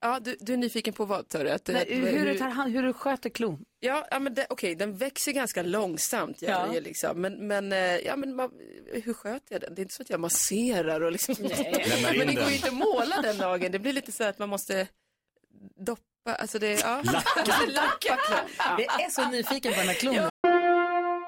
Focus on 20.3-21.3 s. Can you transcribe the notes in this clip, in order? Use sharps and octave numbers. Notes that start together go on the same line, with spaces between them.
F4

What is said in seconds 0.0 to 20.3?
Ja, du, du är nyfiken på vad? Tar du? Att, Nej, att- hur, du tar hand, hur du sköter klon? Ja, ja men det- okej, den växer ganska långsamt gör Ja. den ju liksom. Men, men, eh, ja, men man, hur sköter jag den? Det är inte så att jag masserar och liksom. Lämnar in men det går den. ju inte att måla den lagen. Det blir lite så att man måste doppa, alltså det, ja. Lacka. Lacka klon. Jag är så nyfiken på den här klonen.